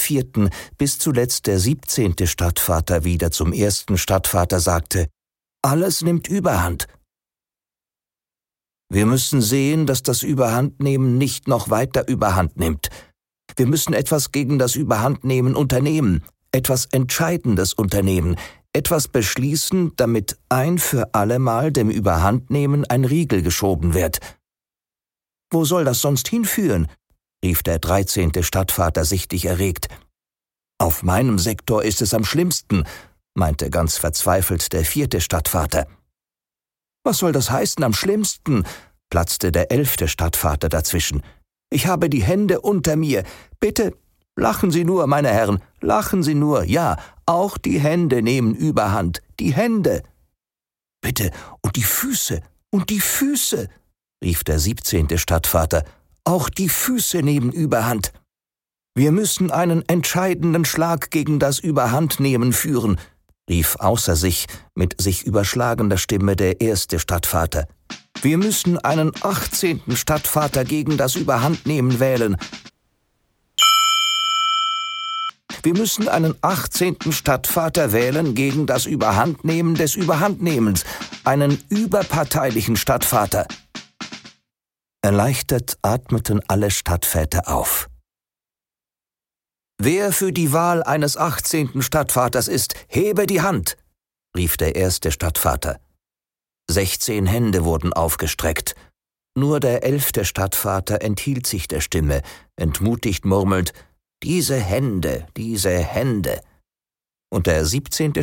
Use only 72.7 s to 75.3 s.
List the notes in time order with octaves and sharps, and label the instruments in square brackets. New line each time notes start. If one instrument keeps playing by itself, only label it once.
[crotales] E6 D7 F#7 G7